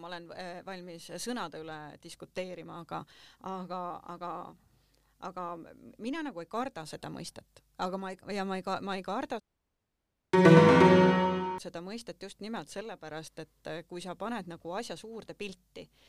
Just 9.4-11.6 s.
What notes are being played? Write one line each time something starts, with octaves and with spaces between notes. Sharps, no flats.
F#3
E3
G#2
F2
F#3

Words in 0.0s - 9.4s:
ma olen äh, valmis sõnade üle diskuteerima, aga, aga, aga aga mina nagu ei karda seda mõistet, aga ma ei, ja ma ei, ma ei karda